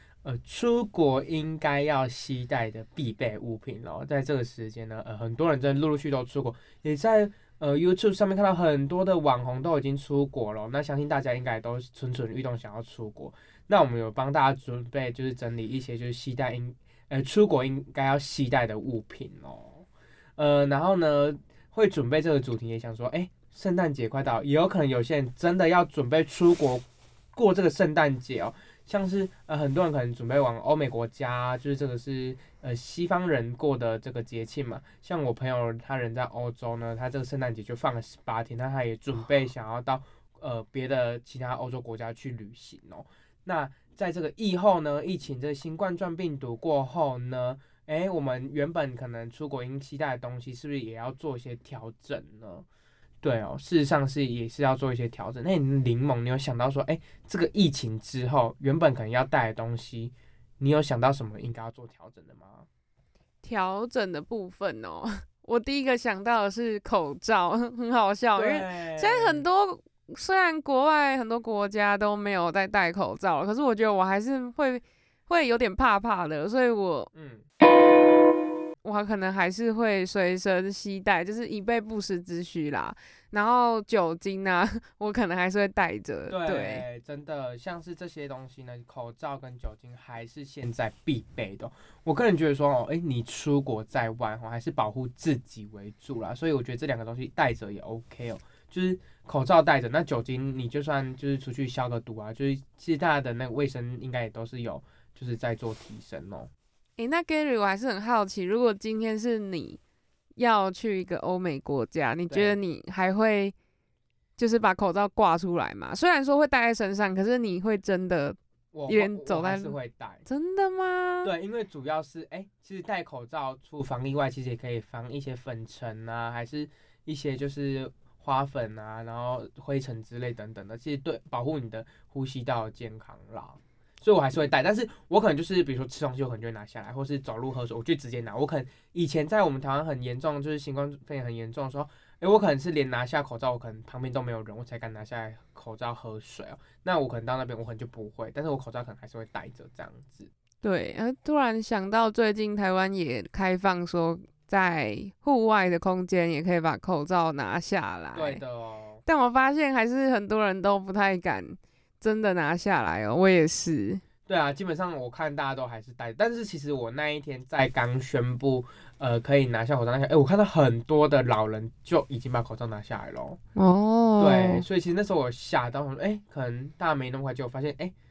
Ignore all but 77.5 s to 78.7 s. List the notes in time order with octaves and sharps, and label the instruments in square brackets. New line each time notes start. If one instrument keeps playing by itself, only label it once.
[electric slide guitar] D#4 F4 B4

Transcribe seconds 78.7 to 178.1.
我可能还是会随身携带，就是以备不时之需啦。然后酒精呢，我可能还是会带着。对，真的，像是这些东西呢，口罩跟酒精还是现在必备的。我个人觉得说哦，哎，你出国在外哦，还是保护自己为主啦。所以我觉得这两个东西带着也 OK 哦。就是口罩带着，那酒精你就算就是出去消个毒啊，就是其实大家的那个卫生应该也都是有，就是在做提升哦。诶，那 Gary，我还是很好奇，如果今天是你 要去一个欧美国家，你觉得你还会就是把口罩挂出来吗？虽然说会戴在身上，可是你会真的一人走在是会戴？真的吗？对，因为主要是哎，其实戴口罩除防意外，其实也可以防一些粉尘啊，还是一些就是花粉啊，然后灰尘之类等等的，其实对保护你的呼吸道健康啦。所以我还是会带，但是我可能就是比如说吃东西，我可能就会拿下来，或是走路喝水，我就直接拿。我可能以前在我们台湾很严重，就是新冠肺炎很严重的时候，哎，我可能是连拿下口罩，我可能旁边都没有人，我才敢拿下来口罩喝水哦。那我可能到那边，我可能就不会，但是我口罩可能还是会戴着这样子。对，呃，突然想到最近台湾也开放说，在户外的空间也可以把口罩拿下来。对的哦。但我发现还是很多人都不太敢。真的拿下来哦，我也是。对啊，基本上我看大家都还是戴，但是其实我那一天在刚宣布，呃，可以拿下口罩那天，哎，我看到很多的老人就已经把口罩拿下来了。哦。对，所以其实那时候我吓到，说，哎，可能大家没那么快，就发现，哎，